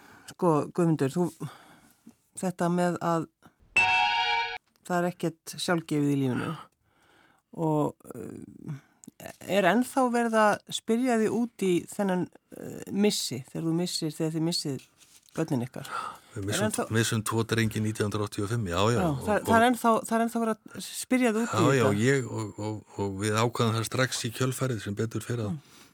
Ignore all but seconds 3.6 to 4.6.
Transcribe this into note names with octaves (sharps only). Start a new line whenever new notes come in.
A#4 F#5 G#5 D7 E7